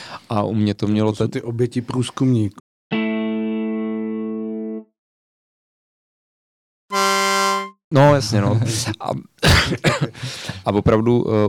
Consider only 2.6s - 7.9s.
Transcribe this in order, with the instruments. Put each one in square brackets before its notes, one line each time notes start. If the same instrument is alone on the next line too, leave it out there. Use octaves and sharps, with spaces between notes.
[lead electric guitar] A3 E4
[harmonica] G3 C6